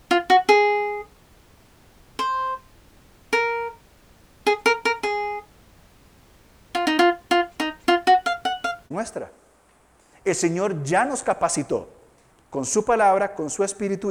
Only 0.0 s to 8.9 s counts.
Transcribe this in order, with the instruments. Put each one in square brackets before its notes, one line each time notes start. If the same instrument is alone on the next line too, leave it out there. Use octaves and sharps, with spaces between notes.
[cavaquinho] F4
F#4
G#4
C5
A#4
G#4
A#4
A#4
G#4
F4
D#4
F4
F4
D#4
F4
F#4
F5
F#5
F5